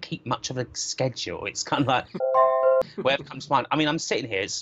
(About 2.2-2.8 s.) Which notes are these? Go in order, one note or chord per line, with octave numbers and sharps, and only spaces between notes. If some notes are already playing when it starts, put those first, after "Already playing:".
Already playing: C5 E5 G5
E5 G5 C6
C5